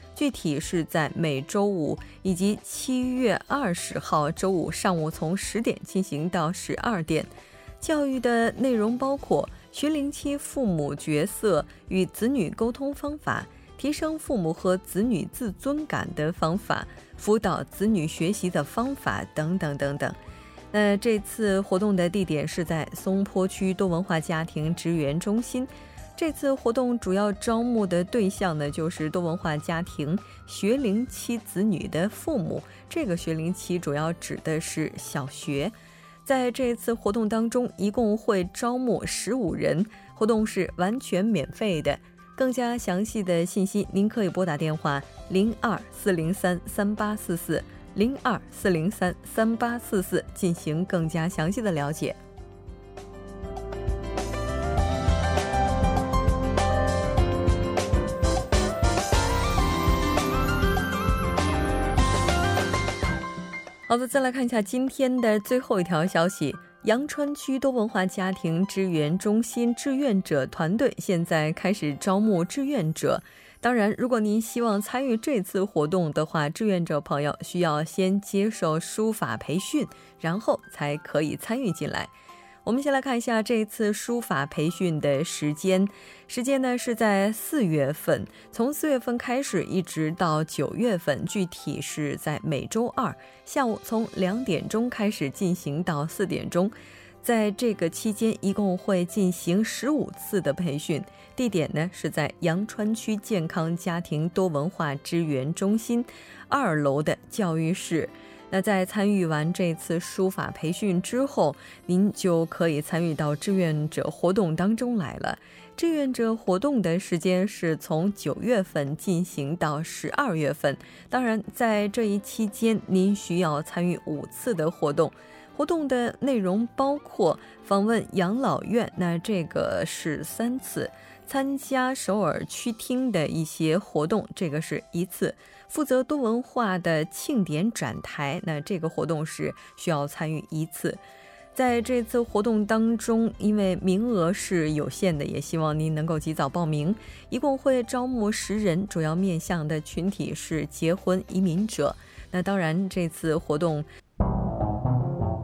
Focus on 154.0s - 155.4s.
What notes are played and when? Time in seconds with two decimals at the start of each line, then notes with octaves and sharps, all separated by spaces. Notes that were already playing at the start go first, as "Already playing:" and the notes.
154.20 E1 A1 G3 G#3
154.48 A1
154.60 C2 G#2
154.84 B2 D#3 G3 C4
155.00 C#3 F3
155.19 F2 A2 C3